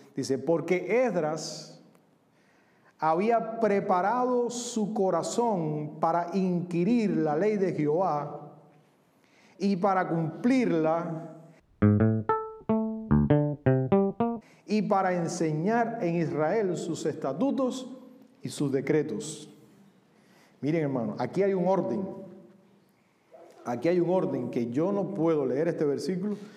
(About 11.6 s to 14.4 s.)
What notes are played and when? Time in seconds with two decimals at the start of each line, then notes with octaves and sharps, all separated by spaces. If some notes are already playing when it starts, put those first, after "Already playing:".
11.82 G#2
12.00 A2
12.29 A4
12.69 A3
13.11 D2
13.30 D3
13.66 C3
13.92 G3
14.20 A#3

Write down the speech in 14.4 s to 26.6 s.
y para enseñar en Israel sus estatutos y sus decretos. Miren hermano, aquí hay un orden. Aquí hay un orden que yo no puedo leer este versículo